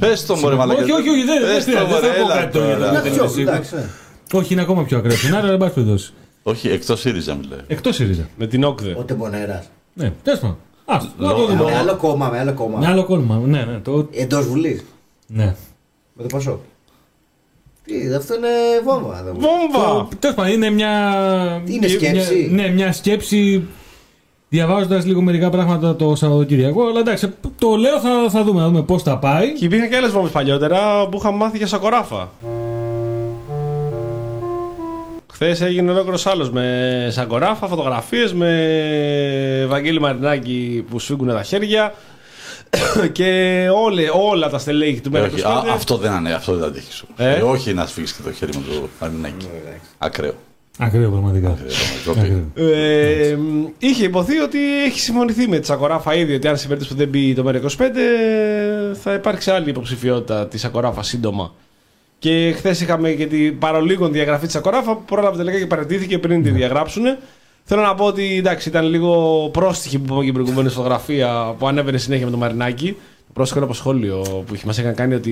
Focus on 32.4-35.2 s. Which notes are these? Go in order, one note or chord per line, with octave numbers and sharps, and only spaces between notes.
A#2
D3
A#2
F4
E4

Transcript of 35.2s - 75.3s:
Χθες έγινε ολόκληρος άλλος με σακοράφα, φωτογραφίες με Βαγγέλη Μαρινάκη που σφίγγουν τα χέρια. και όλε, όλα τα στελέχη του Ε, Μέρκου όχι, α, αυτό δεν είναι, αυτό δεν θα τύχει σου. Ε; Ε, όχι να σφίξεις και το χέρι με το μαρινάκι. Ακραίο. Ακραίο πραγματικά. Ακραίο, πραγματικά. Ακραίο. Ε, είχε υποθεί ότι έχει συμφωνηθεί με τη Σακοράφα ήδη ότι αν σε περίπτωση που δεν μπει το ΜΕΡΑ25 θα υπάρξει άλλη υποψηφιότητα της Σακοράφα σύντομα. Και χθες είχαμε και την παρολίγων διαγραφή της Σακοράφα που πρόλαβε τελικά και παραιτήθηκε πριν τη διαγράψουν. Θέλω να πω ότι εντάξει, ήταν λίγο πρόστιχη που είπαμε και την προηγούμενη φωτογραφία που ανέβαινε συνέχεια με το Μαρινάκι. Το πρόστιχο είναι από σχόλιο που μας είχαν κάνει ότι.